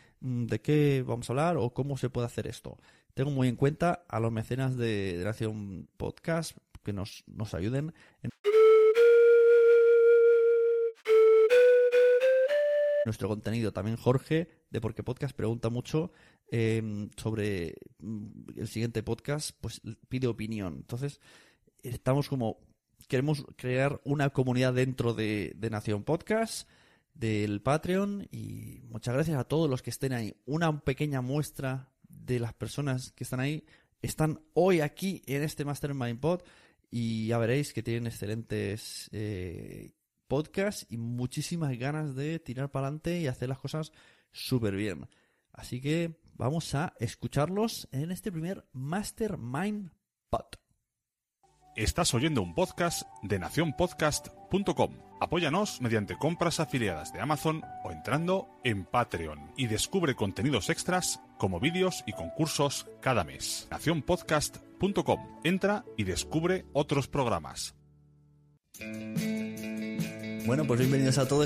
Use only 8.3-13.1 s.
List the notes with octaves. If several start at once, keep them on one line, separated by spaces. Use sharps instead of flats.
G#4
A4
A#4
A4
B4
B4
C5
D5